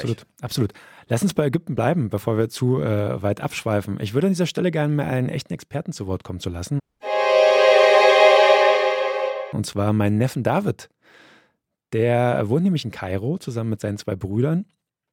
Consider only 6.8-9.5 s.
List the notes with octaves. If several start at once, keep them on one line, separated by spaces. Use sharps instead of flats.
G4 G#4 C5 C#5 D#5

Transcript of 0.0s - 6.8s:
Absolut, absolut. Lass uns bei Ägypten bleiben, bevor wir zu äh, weit abschweifen. Ich würde an dieser Stelle gerne mal einen echten Experten zu Wort kommen zu lassen,